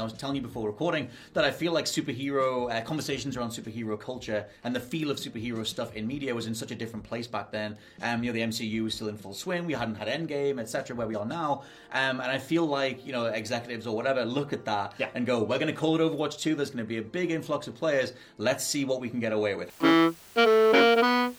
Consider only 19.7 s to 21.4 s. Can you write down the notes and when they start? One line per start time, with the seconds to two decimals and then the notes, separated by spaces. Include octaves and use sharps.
19.83 C#3 E3
20.37 A#3
20.46 A3
20.73 C#3 F#3 A#3
20.96 A#3
21.02 B3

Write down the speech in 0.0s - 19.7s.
I was telling you before recording that I feel like superhero uh, conversations around superhero culture and the feel of superhero stuff in media was in such a different place back then. Um, you know, the MCU was still in full swing. We hadn't had Endgame, etc., where we are now. Um, and I feel like, you know, executives or whatever look at that Yeah. and go, we're going to call it Overwatch 2. There's going to be a big influx of players. Let's see what we can get away with.